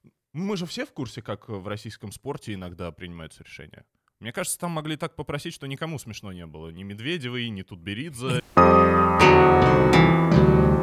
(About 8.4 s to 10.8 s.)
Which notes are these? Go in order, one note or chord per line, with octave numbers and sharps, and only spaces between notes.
F2 F3 G3 D#6
E2 D3 F#3 B3 F#4
C2 D#3
E3
D2 C3 F#3 G3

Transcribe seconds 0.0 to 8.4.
Мы же все в курсе, как в российском спорте иногда принимаются решения. Мне кажется, там могли так попросить, что никому смешно не было. Ни Медведевой, ни Тутберидзе.